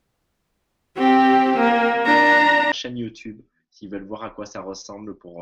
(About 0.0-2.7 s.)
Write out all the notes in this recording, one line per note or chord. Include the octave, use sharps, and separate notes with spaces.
C4 G4
A#3
D4 A#5